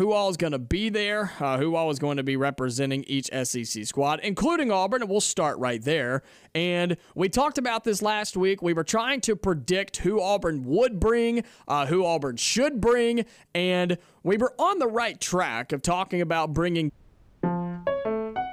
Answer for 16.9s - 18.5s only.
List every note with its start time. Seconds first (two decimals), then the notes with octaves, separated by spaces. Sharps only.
17.43 F3
17.87 C#5
18.05 A3
18.36 F#5